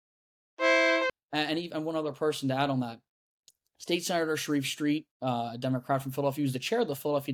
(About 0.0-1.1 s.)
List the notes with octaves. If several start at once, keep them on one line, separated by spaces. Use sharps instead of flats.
E4 C5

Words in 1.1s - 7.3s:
And even one other person to add on that, State Senator Sharif Street, uh, a Democrat from Philadelphia, who's the chair of the Philadelphia